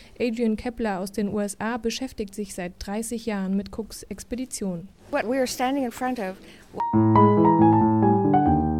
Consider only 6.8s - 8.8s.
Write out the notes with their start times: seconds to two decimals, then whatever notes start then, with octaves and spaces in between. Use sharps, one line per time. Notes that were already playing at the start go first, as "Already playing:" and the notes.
Already playing: A#5
6.93 A2
7.16 G#3 B5
7.37 E3
7.45 A#5
7.59 A2 G#5
7.73 A5
7.81 A2
8.02 G3 G#5
8.24 D3
8.34 F#5
8.46 D#2 G5